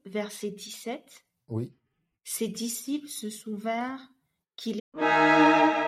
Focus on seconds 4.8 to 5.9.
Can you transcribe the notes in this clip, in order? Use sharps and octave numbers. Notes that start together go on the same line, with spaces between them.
D#3 D#4 E5 G#5 A#5